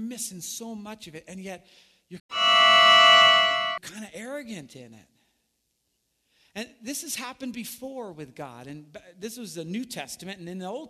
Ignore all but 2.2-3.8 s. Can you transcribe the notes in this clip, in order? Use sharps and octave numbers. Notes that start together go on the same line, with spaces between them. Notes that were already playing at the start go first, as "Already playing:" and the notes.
E5 F5 C#6 D6 E6 F#6